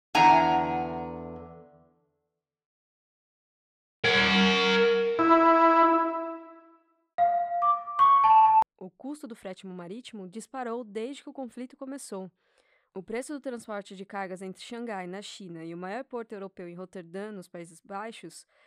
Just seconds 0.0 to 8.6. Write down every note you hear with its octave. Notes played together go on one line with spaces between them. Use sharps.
E2 D3 F#5 G#5 A#5
A#4 F#5
E4
F5
D6
C#6
A5
A5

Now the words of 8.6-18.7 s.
O custo do frete marítimo disparou desde que o conflito começou, o preço do transporte de cargas entre Xangai, na China, e o maior porto europeu em Roterdã, nos Países Baixos,